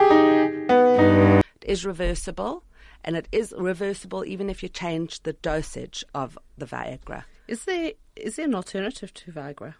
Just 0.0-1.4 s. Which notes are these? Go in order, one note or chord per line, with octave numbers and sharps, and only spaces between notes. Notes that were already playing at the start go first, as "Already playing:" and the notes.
Already playing: G4 G#4
D#4
B3
G2 D#4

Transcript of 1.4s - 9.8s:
It is reversible, and it is reversible even if you change the dosage of the Viagra. Is there is there an alternative to Viagra?